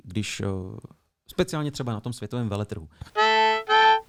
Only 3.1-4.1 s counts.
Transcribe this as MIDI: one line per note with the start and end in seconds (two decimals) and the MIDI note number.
3.18 3.57 69
3.18 3.57 76
3.69 3.93 69
3.69 3.93 79
3.69 3.93 81